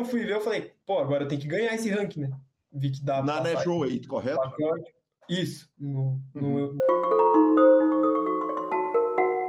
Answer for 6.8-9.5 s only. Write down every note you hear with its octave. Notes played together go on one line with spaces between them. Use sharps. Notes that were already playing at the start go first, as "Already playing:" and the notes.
Already playing: C5
F4 C#6
C#6
A4
A#5
D#4 C6
C5 D#6
D#4
C#6
A4 D#6
C#6
F#4 C#6
C6
C#5
C6
F#4 A5
A#4
F#4 F#5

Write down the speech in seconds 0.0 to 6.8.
eu fui ver, eu falei, pô, agora eu tenho que ganhar esse ranking, né? Vi que dava. Na Natural 8, correto? Pacote, isso, no, no uhum.